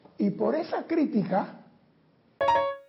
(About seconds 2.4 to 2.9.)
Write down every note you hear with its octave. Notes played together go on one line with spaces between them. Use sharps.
C#5
A#5
C#5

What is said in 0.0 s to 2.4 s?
Y por esa crítica